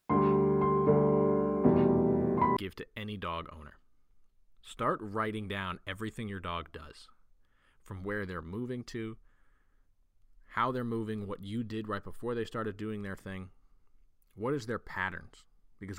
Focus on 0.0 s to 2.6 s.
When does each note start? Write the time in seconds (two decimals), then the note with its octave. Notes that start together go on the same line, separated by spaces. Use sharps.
0.09 D2 D3 G3 C6
0.61 C6
0.86 D2 D3 G3
1.64 F1 E2 B2 G3
2.37 C6
2.41 B5